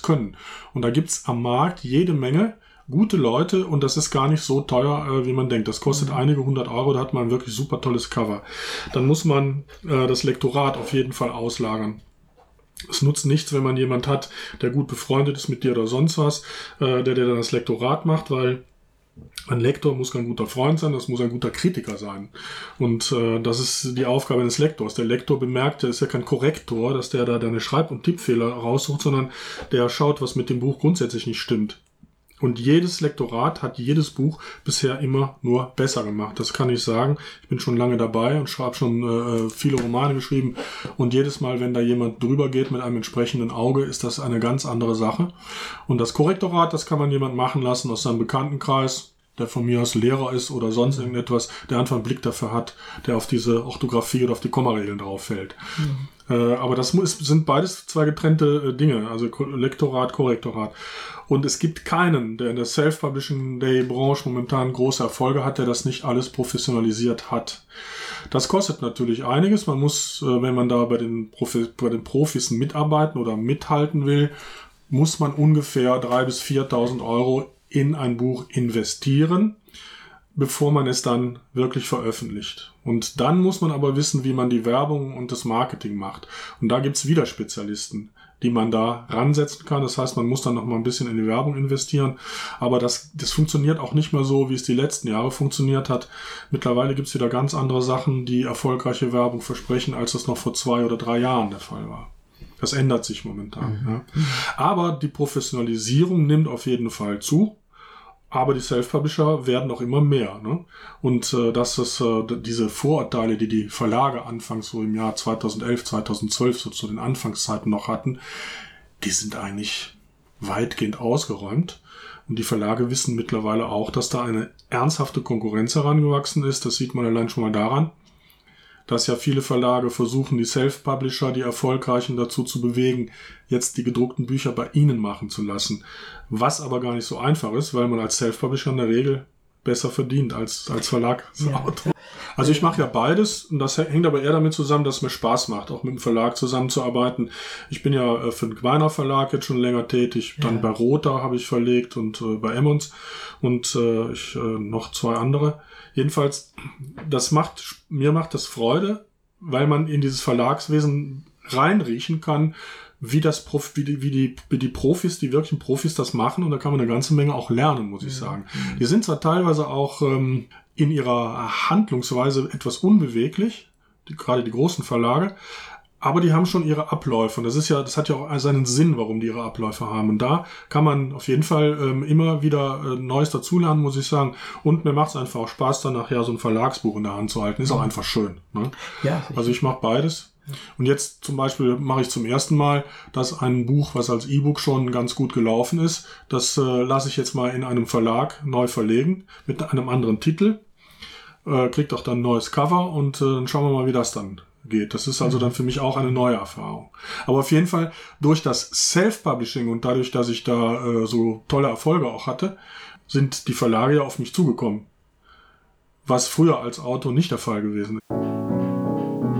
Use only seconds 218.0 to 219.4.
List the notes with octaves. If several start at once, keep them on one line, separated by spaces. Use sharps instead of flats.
A2 E3 A3 C#4 F#4
B2 F#3 C#4 F#4 B4
D#3 A3 C#4 G#4
B2 G#3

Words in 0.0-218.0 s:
können. Und da gibt es am Markt jede Menge gute Leute und das ist gar nicht so teuer, äh, wie man denkt. Das kostet einige hundert Euro, da hat man ein wirklich super tolles Cover. Dann muss man äh, das Lektorat auf jeden Fall auslagern. Es nutzt nichts, wenn man jemand hat, der gut befreundet ist mit dir oder sonst was, äh, der dir dann das Lektorat macht, weil Ein Lektor muss kein guter Freund sein, das muss ein guter Kritiker sein. Und äh, das ist die Aufgabe des Lektors. Der Lektor bemerkt, er ist ja kein Korrektor, dass der da deine Schreib- und Tippfehler raussucht, sondern der schaut, was mit dem Buch grundsätzlich nicht stimmt. Und jedes Lektorat hat jedes Buch bisher immer nur besser gemacht. Das kann ich sagen. Ich bin schon lange dabei und habe schon äh, viele Romane geschrieben. Und jedes Mal, wenn da jemand drüber geht mit einem entsprechenden Auge, ist das eine ganz andere Sache. Und das Korrektorat, das kann man jemand machen lassen aus seinem Bekanntenkreis der von mir aus Lehrer ist oder sonst irgendetwas, der einfach einen Blick dafür hat, der auf diese Orthographie oder auf die Kommaregeln drauf fällt. Mhm. Äh, aber das muss, sind beides zwei getrennte äh, Dinge, also Lektorat, Korrektorat. Und es gibt keinen, der in der Self-Publishing Day-Branche momentan große Erfolge hat, der das nicht alles professionalisiert hat. Das kostet natürlich einiges. Man muss, äh, wenn man da bei den, Profi bei den Profis mitarbeiten oder mithalten will, muss man ungefähr 3.000 bis 4.000 Euro in ein Buch investieren, bevor man es dann wirklich veröffentlicht. Und dann muss man aber wissen, wie man die Werbung und das Marketing macht. Und da gibt's wieder Spezialisten, die man da ransetzen kann. Das heißt, man muss dann noch mal ein bisschen in die Werbung investieren. Aber das, das funktioniert auch nicht mehr so, wie es die letzten Jahre funktioniert hat. Mittlerweile gibt's wieder ganz andere Sachen, die erfolgreiche Werbung versprechen, als das noch vor zwei oder drei Jahren der Fall war. Das ändert sich momentan. Mhm. Ja. Aber die Professionalisierung nimmt auf jeden Fall zu. Aber die Self-Publisher werden auch immer mehr. Ne? Und äh, dass es äh, diese Vorurteile, die die Verlage anfangs so im Jahr 2011, 2012 so zu den Anfangszeiten noch hatten, die sind eigentlich weitgehend ausgeräumt. Und die Verlage wissen mittlerweile auch, dass da eine ernsthafte Konkurrenz herangewachsen ist. Das sieht man allein schon mal daran, dass ja viele Verlage versuchen, die Self-Publisher, die Erfolgreichen dazu zu bewegen, jetzt die gedruckten Bücher bei ihnen machen zu lassen. Was aber gar nicht so einfach ist, weil man als Self-Publisher in der Regel besser verdient als als Verlagsautor. Ja. Also ich mache ja beides und das hängt aber eher damit zusammen, dass es mir Spaß macht, auch mit dem Verlag zusammenzuarbeiten. Ich bin ja äh, für den Gweiner Verlag jetzt schon länger tätig, dann ja. bei Rota habe ich verlegt und äh, bei Emmons und äh, ich, äh, noch zwei andere. Jedenfalls, das macht, mir macht das Freude, weil man in dieses Verlagswesen reinriechen kann, wie das Prof, wie die, wie die, wie die Profis, die wirklichen Profis das machen und da kann man eine ganze Menge auch lernen, muss ich sagen. Die sind zwar teilweise auch ähm, in ihrer Handlungsweise etwas unbeweglich, die, gerade die großen Verlage, aber die haben schon ihre Abläufe und das ist ja, das hat ja auch seinen Sinn, warum die ihre Abläufe haben. Und da kann man auf jeden Fall ähm, immer wieder äh, Neues dazulernen, muss ich sagen. Und mir macht es einfach auch Spaß, dann nachher so ein Verlagsbuch in der Hand zu halten. Ist auch einfach schön. Ne? Ja, also ich mache beides. Und jetzt zum Beispiel mache ich zum ersten Mal, dass ein Buch, was als E-Book schon ganz gut gelaufen ist, das äh, lasse ich jetzt mal in einem Verlag neu verlegen mit einem anderen Titel. Äh, kriegt auch dann ein neues Cover und äh, dann schauen wir mal, wie das dann geht. Das ist also dann für mich auch eine neue Erfahrung. Aber auf jeden Fall durch das Self-Publishing und dadurch, dass ich da äh, so tolle Erfolge auch hatte, sind die Verlage ja auf mich zugekommen was früher als Autor nicht der Fall gewesen